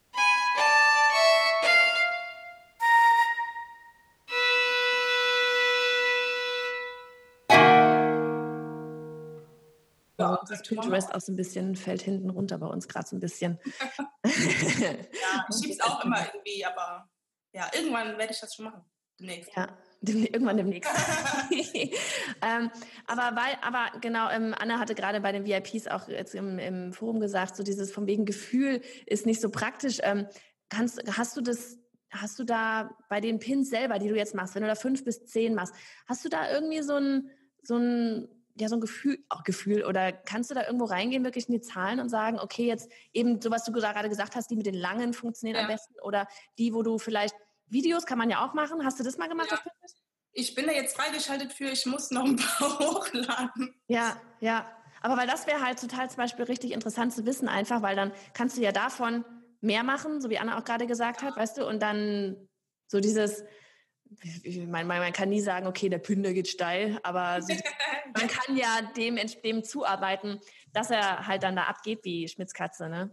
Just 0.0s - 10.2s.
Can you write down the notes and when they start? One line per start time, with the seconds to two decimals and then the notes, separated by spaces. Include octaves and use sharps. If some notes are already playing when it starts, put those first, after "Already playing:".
0.14 G#5 B5
0.55 D5 A5
1.11 E5 C#6
1.62 F5
2.81 A#5
4.30 B4 E6
7.50 D#3 A#3 F#4 E5 F#5 G#5